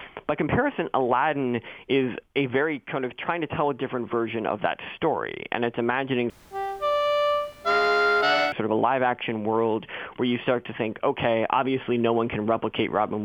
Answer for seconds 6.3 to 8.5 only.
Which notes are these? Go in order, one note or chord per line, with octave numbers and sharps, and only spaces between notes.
G4
D5
G#3 F5
D4 E5 F#5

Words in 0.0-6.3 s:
By comparison, Aladdin is a very kind of trying to tell a different version of that story. And it's imagining